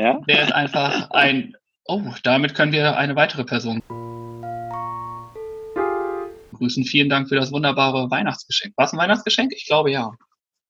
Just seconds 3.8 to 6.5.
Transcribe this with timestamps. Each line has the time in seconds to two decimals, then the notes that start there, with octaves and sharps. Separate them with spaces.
3.90 A#2 B5
4.43 F5
4.71 A#5 C#6
5.36 A4
5.76 F4 G4 G#4